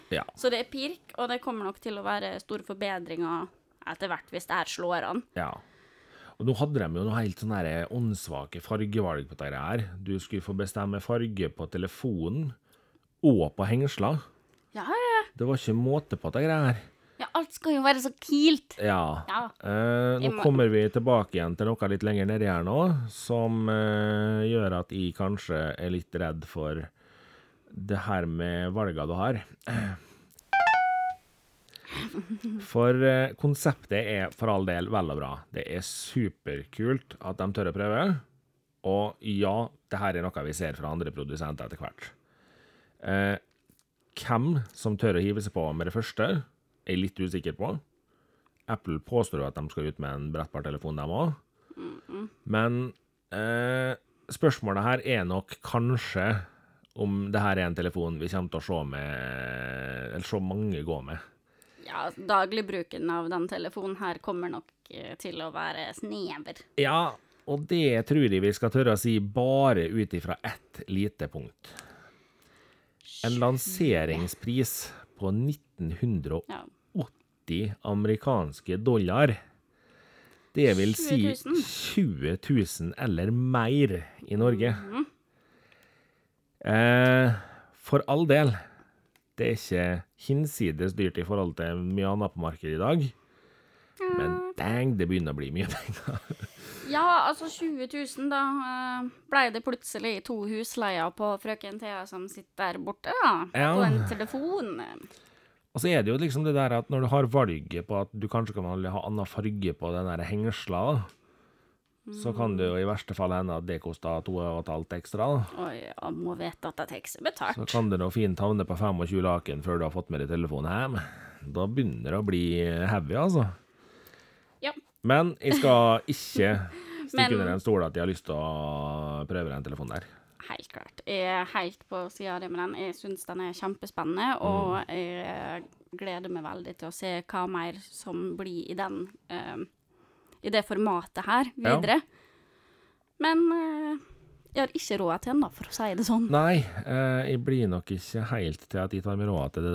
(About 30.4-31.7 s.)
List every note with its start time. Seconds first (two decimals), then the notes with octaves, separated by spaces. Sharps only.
30.53 G5
30.60 F5
30.67 A5
30.74 F#5